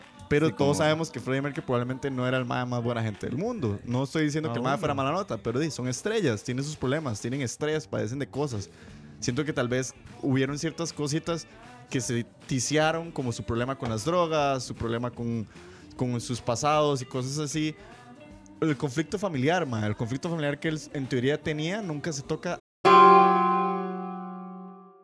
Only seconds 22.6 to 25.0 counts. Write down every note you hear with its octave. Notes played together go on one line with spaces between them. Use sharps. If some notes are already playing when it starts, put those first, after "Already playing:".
F#3 F4 G4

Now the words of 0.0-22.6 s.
Pero Sí, todos como- sabemos que Freddie Mercury probablemente no era el mae más buena gente del mundo. No estoy diciendo que el mae fuera no. mala nota, pero di, son estrellas, tienen sus problemas, tienen estrellas, padecen de cosas. Siento que tal vez hubieron ciertas cositas que se ticiaron, como su problema con las drogas, su problema con, con sus pasados y cosas así. El conflicto familiar, ma, el conflicto familiar que él en teoría tenía nunca se toca